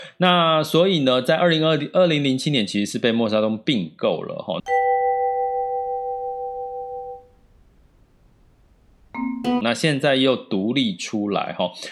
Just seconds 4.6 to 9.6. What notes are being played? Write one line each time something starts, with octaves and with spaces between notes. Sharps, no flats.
B4 G5
A#3 C4
B3